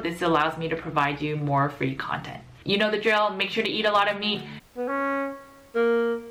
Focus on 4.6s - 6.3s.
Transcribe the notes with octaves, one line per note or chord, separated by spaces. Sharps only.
B3
C#4
A#3